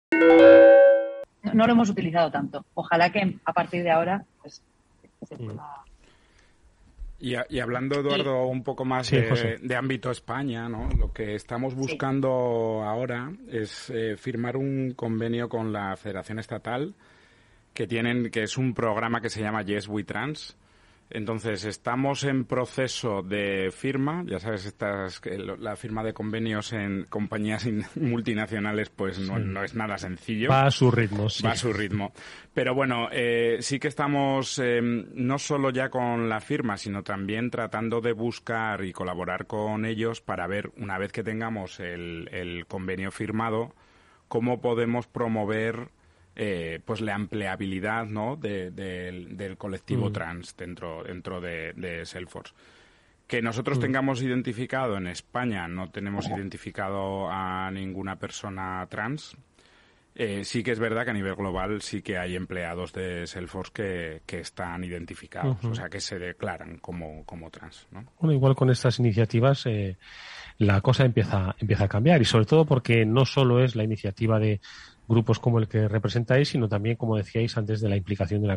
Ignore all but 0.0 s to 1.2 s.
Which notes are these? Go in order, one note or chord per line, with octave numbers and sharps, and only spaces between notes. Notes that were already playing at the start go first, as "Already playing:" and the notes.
E4
B4
G5
C#5